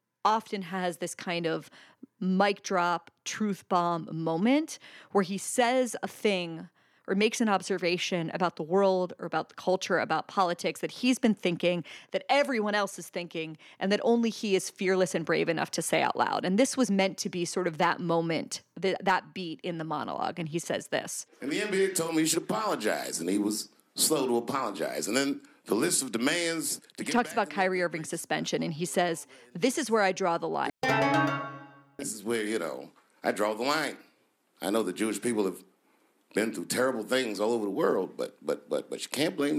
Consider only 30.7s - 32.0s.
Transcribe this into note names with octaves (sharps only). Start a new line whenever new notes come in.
C4
C#3 A3
C#4
C#3 D#4
C#4